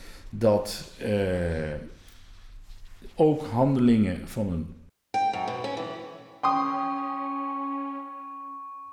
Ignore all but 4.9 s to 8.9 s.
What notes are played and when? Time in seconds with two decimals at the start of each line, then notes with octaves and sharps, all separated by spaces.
5.14 G5
5.33 F#2
5.48 B2
5.64 C#4
5.77 E3
6.43 C#4 G5 C6 C#6 D#6